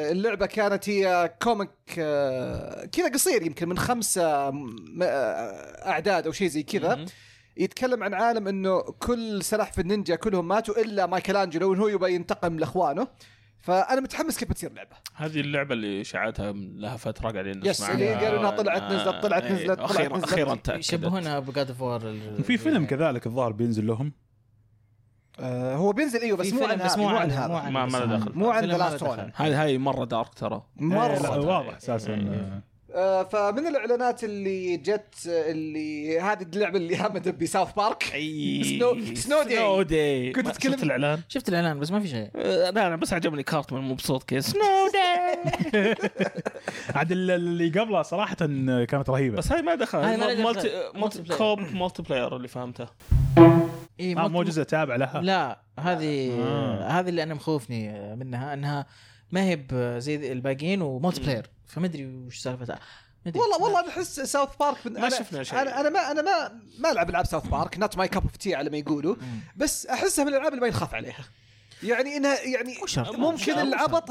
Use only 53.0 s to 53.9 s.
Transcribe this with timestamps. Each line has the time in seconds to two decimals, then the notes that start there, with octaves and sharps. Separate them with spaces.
53.11 C3
53.37 E3